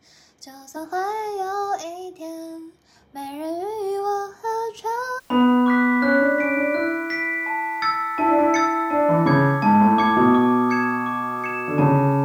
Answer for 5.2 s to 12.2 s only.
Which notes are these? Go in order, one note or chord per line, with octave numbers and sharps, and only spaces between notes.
B3 B5
D6 F#6 B6
C#4 F#6
D4
C#4 B6 D7
D4
E4 F#6
B6 D7
A5
E6 A6 C#7
E4 A5
D4
E4
E6 A6 C#7
D4 A5
E3
C#3 D6 G#6 C#7
G#2 A5
A2
A2 D6 G#6 C#7
B2
D6
G#6 C#7 E7
D6
G#6 C#7 E7
D3
C#3 A5